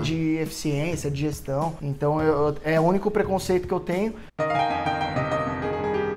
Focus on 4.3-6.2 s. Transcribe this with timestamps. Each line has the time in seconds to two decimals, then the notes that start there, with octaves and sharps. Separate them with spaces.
4.39 D#3 D#5
4.50 F5
4.54 D#3 G#5
4.59 G5
4.70 F2 G#5
4.85 D#3 G5
5.01 G1 G5
5.16 C3 D#5
5.31 D#3 D#5
5.47 F2
5.62 D#3 G#4
5.73 G#4
5.78 G2
5.84 G#4
5.94 G4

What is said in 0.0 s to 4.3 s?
de eficiência, de gestão. Então eu- é o único preconceito que eu tenho.